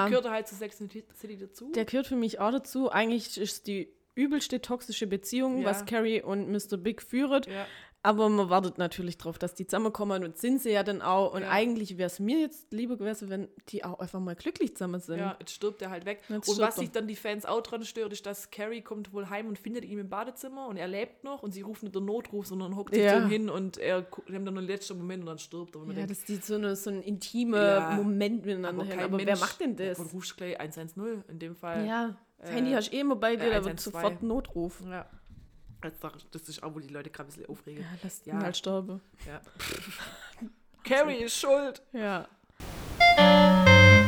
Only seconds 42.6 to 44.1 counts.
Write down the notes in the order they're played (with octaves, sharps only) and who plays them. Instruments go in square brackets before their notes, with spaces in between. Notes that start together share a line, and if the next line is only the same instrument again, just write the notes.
[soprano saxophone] F5
[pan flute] F#3 [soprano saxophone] D4
[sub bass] G2 [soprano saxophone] C5
[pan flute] G#3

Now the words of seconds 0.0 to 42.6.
für mich gehört er halt zu Sex in the City dazu. Der gehört für mich auch dazu. Eigentlich ist die übelste toxische Beziehung, Ja. was Carrie und Mr. Big führt. ja. Aber man wartet natürlich drauf, dass die zusammenkommen und sind sie ja dann auch. Und Ja. eigentlich wäre es mir jetzt lieber gewesen, wenn die auch einfach mal glücklich zusammen sind. Ja, jetzt stirbt er halt weg. Jetzt und was er. sich dann die Fans auch dran stört, ist, dass Carrie kommt wohl heim und findet ihn im Badezimmer und er lebt noch und sie ruft nicht den Notruf, sondern hockt sich Ja. zu ihm hin und er nimmt dann den letzten Moment und dann stirbt er. Ja, denkt, dass die so, eine, so ein intimer Ja, Moment miteinander haben. Aber wer macht denn das? Und rufst gleich 110 in dem Fall. Ja, das Äh, Handy hast du eh immer bei dir, da wird 112. sofort Notruf. Ja. Das das ist auch, wo die Leute gerade ein bisschen aufregen. Ja, lass Ja. halt sterben. Ja. Carrie ist schuld. Ja.